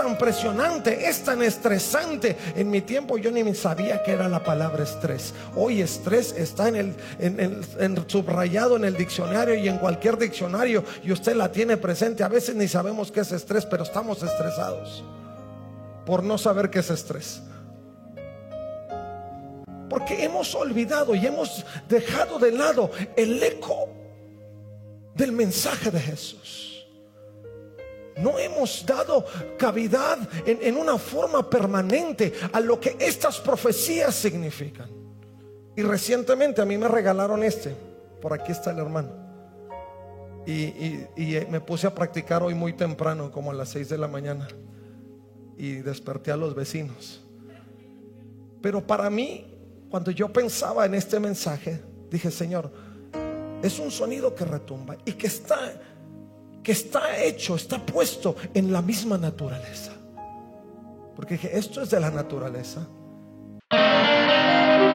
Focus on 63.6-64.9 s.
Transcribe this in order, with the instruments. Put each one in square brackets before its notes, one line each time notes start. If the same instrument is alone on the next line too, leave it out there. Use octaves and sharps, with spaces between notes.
[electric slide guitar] A#3 [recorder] D#5
[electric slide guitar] A3 C4
[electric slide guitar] D#4 [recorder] D5
[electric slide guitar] A#3 D4
[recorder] D5
[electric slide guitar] C4 D#4 [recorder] D5
[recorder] F5
D#5
G4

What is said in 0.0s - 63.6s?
tan presionante, es tan estresante. En mi tiempo yo ni sabía que era la palabra estrés. Hoy estrés está en el subrayado en el diccionario y en cualquier diccionario y usted la tiene presente. A veces ni sabemos qué es estrés, pero estamos estresados por no saber qué es estrés. Porque hemos olvidado y hemos dejado de lado el eco del mensaje de Jesús. No hemos dado cavidad en, en, una forma permanente a lo que estas profecías significan. Y recientemente a mí me regalaron este. Por aquí está el hermano. Y, me puse a practicar hoy muy temprano, como a las 6 de la mañana. Y desperté a los vecinos. Pero para mí, cuando yo pensaba en este mensaje, dije, Señor, es un sonido que retumba y que está, que está hecho, está puesto en la misma naturaleza. Porque dije, esto es de la naturaleza.